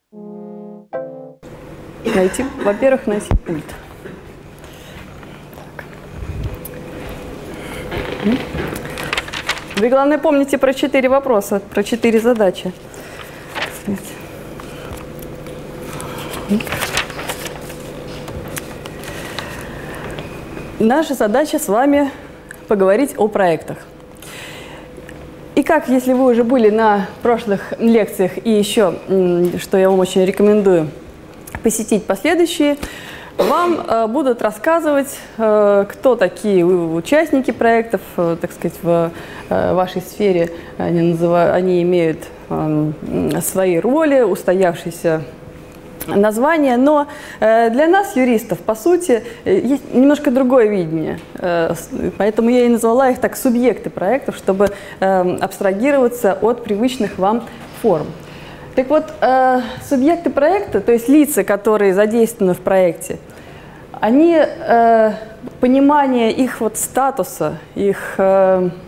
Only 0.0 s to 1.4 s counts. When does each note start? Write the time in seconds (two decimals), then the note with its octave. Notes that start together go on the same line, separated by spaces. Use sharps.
0.14 F3 G#3
0.93 D3 E3 C4 C5 E5 G5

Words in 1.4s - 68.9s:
найти, во-первых, найти пульт. Вы, главное, помните про четыре вопроса, про четыре задачи. Наша задача с вами поговорить о проектах. И как, если вы уже были на прошлых лекциях и еще, что я вам очень рекомендую, посетить последующие, вам э, будут рассказывать, э, кто такие участники проектов, э, так сказать, в вашей сфере. Они, называют, они имеют э, свои роли, устоявшиеся название, но э, для нас, юристов, по сути, э, есть немножко другое видение. Э, поэтому я и назвала их так субъекты проектов, чтобы абстрагироваться от привычных вам форм. Так вот, субъекты проекта, то есть лица, которые задействованы в проекте, они, понимание их вот статуса, их